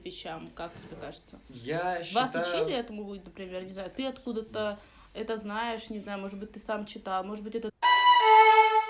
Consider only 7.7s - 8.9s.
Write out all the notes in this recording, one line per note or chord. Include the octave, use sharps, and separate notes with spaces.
B5
A4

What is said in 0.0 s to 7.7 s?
вещам, как тебе кажется? Я Вас учили этому, например, не знаю, ты откуда-то это знаешь, не знаю, может быть, ты сам читал, может быть, это